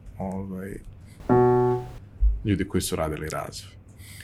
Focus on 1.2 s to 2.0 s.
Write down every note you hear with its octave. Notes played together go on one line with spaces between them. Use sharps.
B2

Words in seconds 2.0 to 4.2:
ljudi koji su radili razvoj?